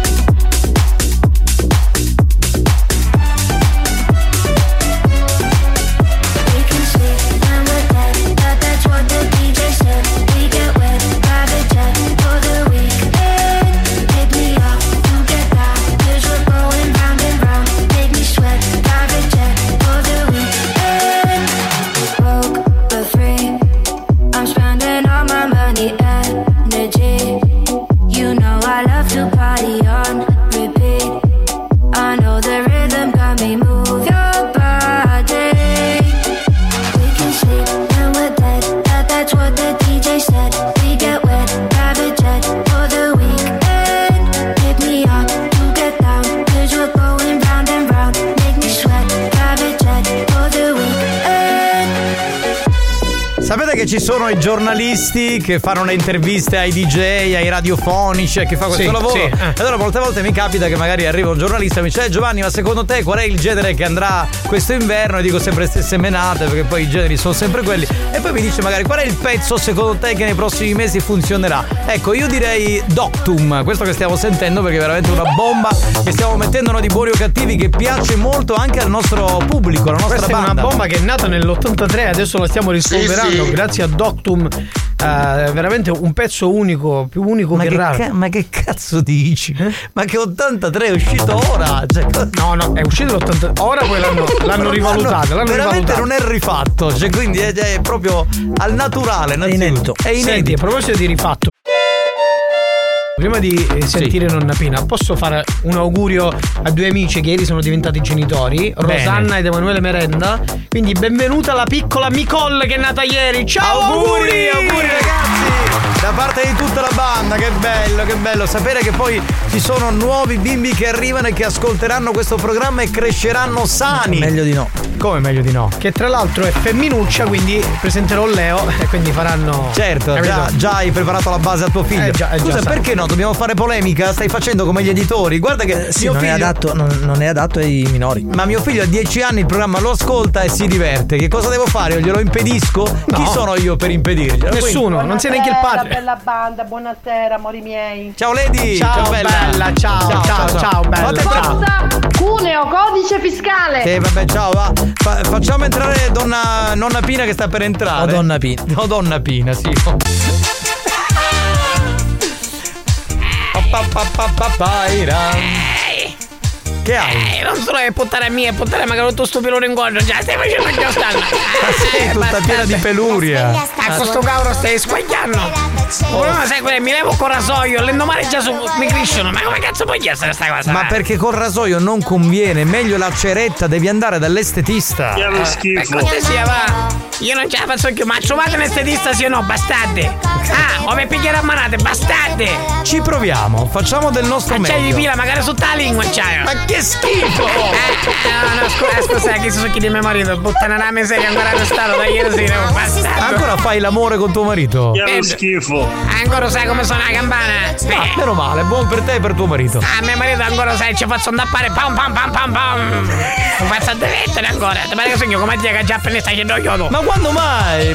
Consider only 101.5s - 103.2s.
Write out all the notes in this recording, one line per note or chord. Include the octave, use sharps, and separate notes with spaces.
B4 D5 F5
D5 A#5
F5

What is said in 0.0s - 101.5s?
Giornalisti che fanno le interviste ai DJ, ai radiofonici, e che fa questo Sì, lavoro. sì, eh. E allora molte volte mi capita che magari arriva un giornalista e mi dice "Eh, Giovanni, ma secondo te qual è il genere che andrà questo inverno? E dico sempre le stesse menate, perché poi i generi sono sempre quelli. E poi mi dice magari qual è il pezzo secondo te che nei prossimi mesi funzionerà? Ecco, io direi Doctum, questo che stiamo sentendo perché è veramente una bomba che stiamo mettendo di buoni o cattivi che piace molto anche al nostro pubblico, alla nostra Questa è banda. una bomba che è nata nell'83, adesso la stiamo rispolverando Sì, sì. grazie a Doctum. Eh, veramente un pezzo unico, più unico Ma che, che, raro. ca- ma che cazzo dici? Ma che 83 è uscito ora? Cioè, no, no, è uscito l'83. Ora poi l'hanno, l'hanno rivalutato. L'hanno veramente rivalutato. non è rifatto, cioè quindi è, è proprio al naturale, è inedito. È Senti, a inedito. proposito di rifatto,